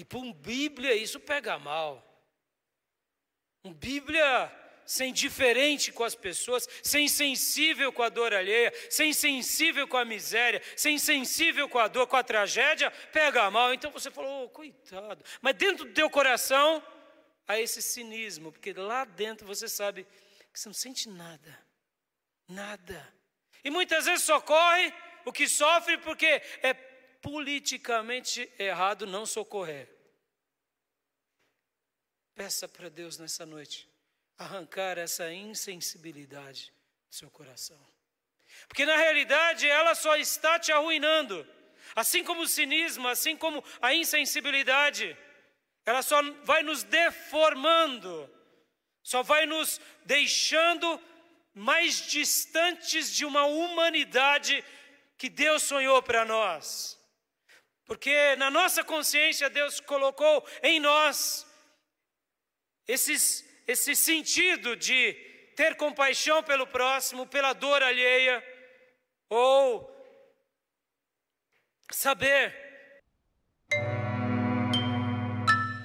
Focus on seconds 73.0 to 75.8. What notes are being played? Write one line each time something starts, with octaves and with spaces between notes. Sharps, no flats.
G#2 B2 D5 C7
G7
E6 A6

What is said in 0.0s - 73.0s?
para um Bíblia isso pega mal. Um Bíblia sem diferente com as pessoas, sem sensível com a dor alheia, sem sensível com a miséria, sem sensível com a dor, com a tragédia, pega mal. Então você falou, oh, coitado. Mas dentro do teu coração há esse cinismo, porque lá dentro você sabe que você não sente nada. Nada. E muitas vezes socorre o que sofre porque é politicamente errado não socorrer. Peça para Deus nessa noite arrancar essa insensibilidade do seu coração. Porque na realidade ela só está te arruinando. Assim como o cinismo, assim como a insensibilidade, ela só vai nos deformando, só vai nos deixando mais distantes de uma humanidade que Deus sonhou para nós. Porque na nossa consciência Deus colocou em nós esses, esse sentido de ter compaixão pelo próximo, pela dor alheia, ou saber